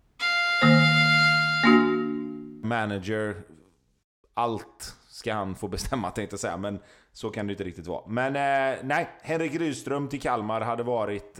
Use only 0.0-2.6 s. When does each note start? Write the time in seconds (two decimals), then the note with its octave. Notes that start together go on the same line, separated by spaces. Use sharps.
0.20 F5
0.61 D#3 A#3 C5
1.64 A#3 D4 F#4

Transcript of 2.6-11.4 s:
manager, allt ska han få bestämma tänkte jag säga, men så kan det inte riktigt vara. Men eh, nej, Henrik Rydström till Kalmar hade varit